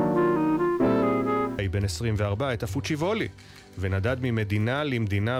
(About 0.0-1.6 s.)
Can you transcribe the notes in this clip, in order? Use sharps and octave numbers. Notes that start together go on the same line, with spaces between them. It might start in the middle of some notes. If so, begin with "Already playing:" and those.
Already playing: D#3 F#3 A#3 D4
F4
D#4
F4
A#2 G3 C4 E4 A4
G#4
G#4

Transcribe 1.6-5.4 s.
בן 24, את הפוצ'יבולי, ונדד ממדינה למדינה